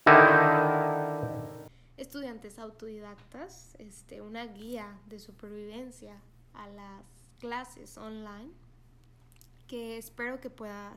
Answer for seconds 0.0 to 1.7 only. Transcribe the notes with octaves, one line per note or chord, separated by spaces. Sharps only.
D3 D#3 D#4 E4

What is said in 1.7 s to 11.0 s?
estudiantes autodidactas, este, una guía de supervivencia a las clases online que espero que pueda